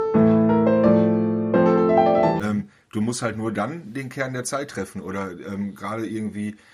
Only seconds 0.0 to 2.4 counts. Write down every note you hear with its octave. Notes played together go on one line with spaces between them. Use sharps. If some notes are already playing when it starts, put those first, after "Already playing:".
Already playing: A4
A2 E3 A3 E4
A#4
C5
A2 F3 A3 D5
F3 A3 C4 C5
A4
A4
E5
G5
D5
E5
E3 G3 A5